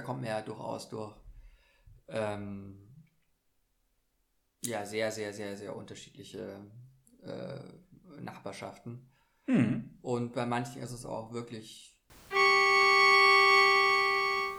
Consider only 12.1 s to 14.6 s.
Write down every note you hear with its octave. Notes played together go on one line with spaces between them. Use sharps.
G4 C#6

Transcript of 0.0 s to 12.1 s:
kommt man ja durchaus durch ähm, ja sehr, sehr, sehr, sehr unterschiedliche äh, Nachbarschaften. Mhm. Und bei manchen ist es auch wirklich